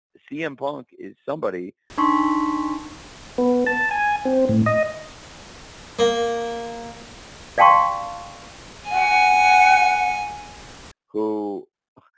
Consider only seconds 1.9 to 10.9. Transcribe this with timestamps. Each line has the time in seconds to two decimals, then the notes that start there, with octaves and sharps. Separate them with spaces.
1.98 D4 D#4 A5 C6 C#6 B6
3.38 B3
3.67 A5
3.91 G#5
4.25 C4
4.49 A2
4.66 D#5
5.99 A#3
7.58 D5 F5 G5 A5 C6 C#6
8.91 F#5 G#5